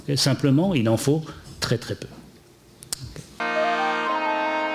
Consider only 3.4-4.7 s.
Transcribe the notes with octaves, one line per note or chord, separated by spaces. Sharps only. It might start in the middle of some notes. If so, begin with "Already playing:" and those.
Already playing: F3 A#3 D#4
D#5
F5
G5
A#2 A3 C4 D#4 C6
A#5
A5
A#5